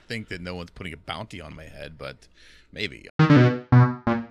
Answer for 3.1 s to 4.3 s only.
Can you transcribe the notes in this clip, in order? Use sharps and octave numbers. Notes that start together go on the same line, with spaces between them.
D#3
D3
B2
B2
A#2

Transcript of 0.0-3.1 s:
think that no one's putting a bounty on my head, but maybe